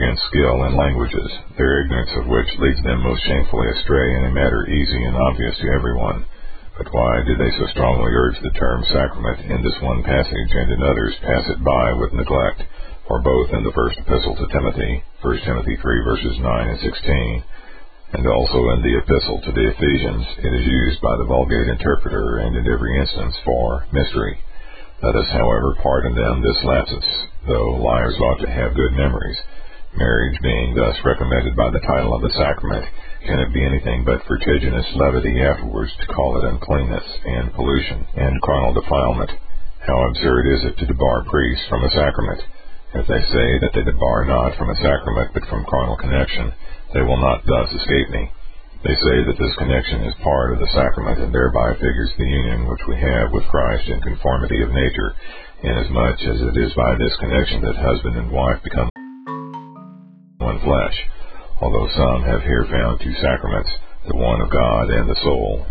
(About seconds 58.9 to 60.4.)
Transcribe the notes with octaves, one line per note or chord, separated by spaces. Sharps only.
C4
D#3 C4 A4 B5 C#6
A#5
F#3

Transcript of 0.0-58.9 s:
against skill and languages, their ignorance of which leads them most shamefully astray in a matter easy and obvious to everyone. But why do they so strongly urge the term sacrament in this one passage and in others pass it by with neglect? For both in the first epistle to Timothy, 1 Timothy 3 verses 9 and 16, and also in the epistle to the Ephesians, it is used by the Vulgate interpreter and in every instance for mystery. Let us, however, pardon them this lapsus, though liars ought to have good memories. Marriage being thus recommended by the title of the sacrament, can it be anything but vertiginous levity afterwards to call it uncleanness and pollution and carnal defilement? How absurd is it to debar priests from a sacrament? If they say that they debar not from a sacrament but from carnal connection, they will not thus escape me. They say that this connection is part of the sacrament and thereby figures the union which we have with Christ in conformity of nature, inasmuch as it is by this connection that husband and wife become